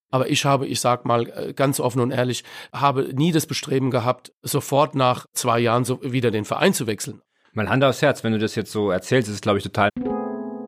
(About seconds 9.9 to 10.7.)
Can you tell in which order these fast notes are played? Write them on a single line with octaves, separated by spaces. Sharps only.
B3 C4 G#4 A3